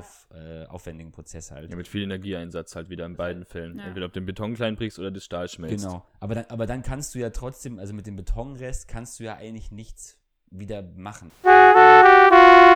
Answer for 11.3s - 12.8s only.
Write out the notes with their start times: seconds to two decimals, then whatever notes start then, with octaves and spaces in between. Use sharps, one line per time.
11.46 F#4 G#4
11.75 F#4 A4
12.03 G4
12.31 F4 F#4